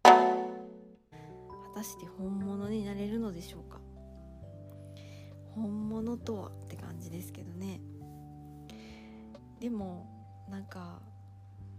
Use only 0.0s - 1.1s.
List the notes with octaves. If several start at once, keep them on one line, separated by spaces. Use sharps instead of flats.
F#3 A3 B3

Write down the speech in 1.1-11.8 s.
果たして本物になれるのでしょうか。本物とはって感じですけどね。でもなんか